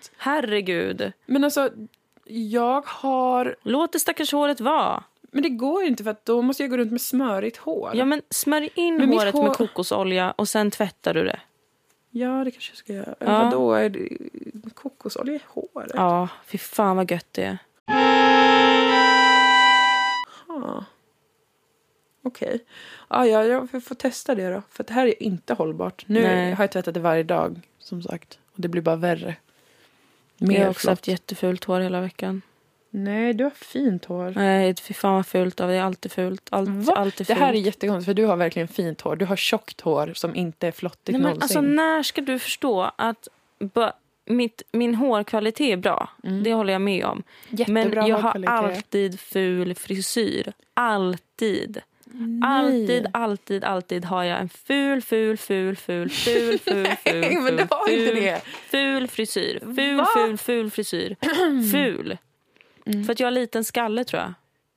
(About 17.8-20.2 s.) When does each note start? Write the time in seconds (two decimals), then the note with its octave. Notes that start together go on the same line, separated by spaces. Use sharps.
17.90 C4 A4 A#4 G#5
18.91 G5 B5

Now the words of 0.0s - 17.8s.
Herregud. Men alltså, jag har... Låt det stackars håret vara. Men det går inte för att då måste jag gå runt med smörigt hår. Ja, men smörj in Men håret hår- med kokosolja och sen tvättar du det. Ja, det kanske jag ska göra. Ja. Vadå? Är det kokosolja i håret? Ja, fy fan vad gött det är.